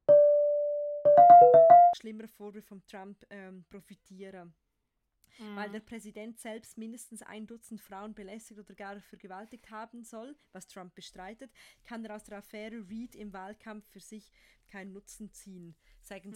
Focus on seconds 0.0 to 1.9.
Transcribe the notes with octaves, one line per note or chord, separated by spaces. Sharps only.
D5
D5
F5
F5
B4
E5
F5